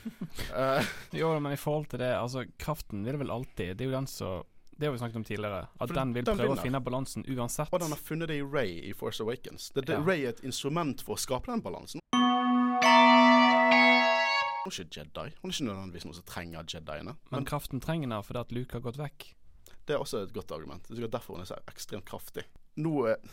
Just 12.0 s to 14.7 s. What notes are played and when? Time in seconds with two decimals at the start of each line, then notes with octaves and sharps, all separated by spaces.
12.13 B3 C#6
12.83 D5 E5 A#5 C#6 C#7
13.72 C#5 G#5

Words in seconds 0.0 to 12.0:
uh, Jo, men i forhold til det, altså kraften vil det vel alltid Det er jo den som Det har vi snakket om tidligere. At For den vil den prøve vinner. å finne balansen uansett. og den har funnet det i Ray i Force Awakens. Det, det, Ja. Ray er et instrument for å skape den balansen.